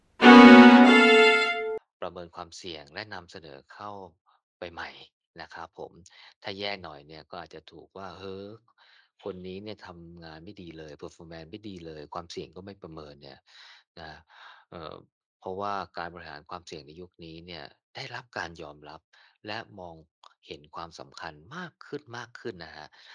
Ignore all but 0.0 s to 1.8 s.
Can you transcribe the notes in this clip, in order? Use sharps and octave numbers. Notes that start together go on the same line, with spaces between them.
A#3 B3 C#4 F#4 A#4
A4 F5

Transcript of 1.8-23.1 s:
ประเมินความเสี่ยงและนำเสนอเข้าไปใหม่นะครับผมถ้าแย่หน่อยเนี่ยก็อาจจะถูกว่าเฮ้อ คนนี้เนี่ยทำงานไม่ดีเลย performance ไม่ดีเลย ความเสี่ยงก็ไม่ประเมินเนี่ย นะเอ่อเพราะว่าการบริหารความเสี่ยงในยุคนี้เนี่ย ได้รับการยอมรับและมองเห็นความสำคัญมากขึ้นมากขึ้นนะครับ